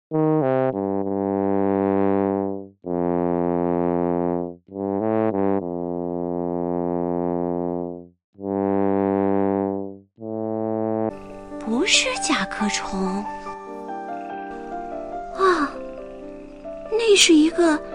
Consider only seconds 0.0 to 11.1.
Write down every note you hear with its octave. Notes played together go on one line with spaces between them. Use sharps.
D#3
C3
G2
G2
F2
G2
A2
G2
F2
G2
A2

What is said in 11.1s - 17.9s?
不是甲壳虫啊，那是一个